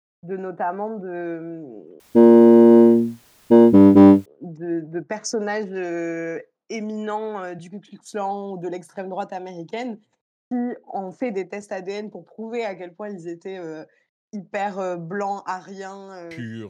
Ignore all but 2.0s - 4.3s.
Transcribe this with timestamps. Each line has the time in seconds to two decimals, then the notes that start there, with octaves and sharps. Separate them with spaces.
2.15 A#2
3.51 A#2
3.73 G2
3.96 G2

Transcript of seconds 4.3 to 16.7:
de, de personnages euh, éminents euh, du Ku Klux Klan ou de l'extrême droite américaine qui ont fait des tests ADN pour prouver à quel point ils étaient euh, hyper euh, blancs, ariens, euh, Pur.